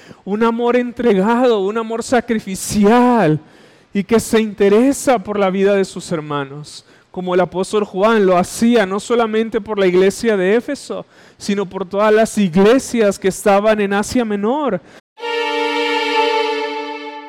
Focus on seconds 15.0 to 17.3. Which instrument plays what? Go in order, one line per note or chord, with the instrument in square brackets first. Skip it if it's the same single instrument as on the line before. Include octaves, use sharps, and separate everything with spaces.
[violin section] D4 A4 A#4